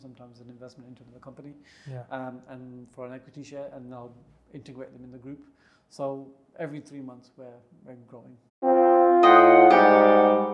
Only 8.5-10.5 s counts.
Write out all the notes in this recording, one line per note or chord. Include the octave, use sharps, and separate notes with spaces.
C4 F4
A2 D#5 F#5 G5 C6
G#2 G3 G4